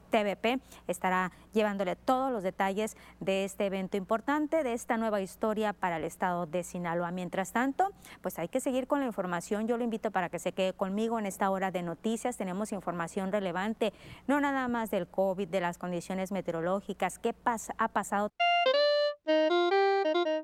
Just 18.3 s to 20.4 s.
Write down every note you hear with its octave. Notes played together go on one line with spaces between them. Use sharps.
F5
C5
D5
D#4
F4
G4
D#4
F4
D#4